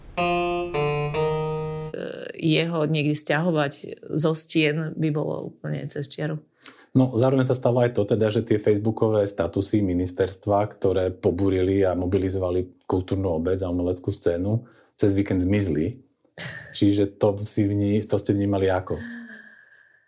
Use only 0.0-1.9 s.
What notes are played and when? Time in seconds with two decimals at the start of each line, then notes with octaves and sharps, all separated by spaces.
0.18 F3
0.74 D3
1.14 D#3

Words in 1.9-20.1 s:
jeho niekde stiahovať zo stien by bolo úplne cez čiaru. No, zároveň sa stalo aj to teda, že tie facebookové statusy ministerstva, ktoré pobúrili a mobilizovali kultúrnu obec a umeleckú scénu, cez víkend zmizli Čiže to, si vní, to ste vnímali ako?